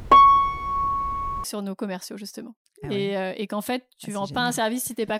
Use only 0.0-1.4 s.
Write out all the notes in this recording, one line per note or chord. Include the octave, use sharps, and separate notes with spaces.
C#6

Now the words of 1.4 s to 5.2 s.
sur nos commerciaux, justement. Ah et, euh, et qu'en fait, tu ah, vends pas un service si t'es pas